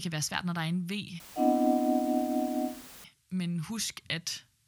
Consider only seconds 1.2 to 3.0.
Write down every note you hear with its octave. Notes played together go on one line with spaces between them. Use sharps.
B3 C4 D4 E4 D#5 F#5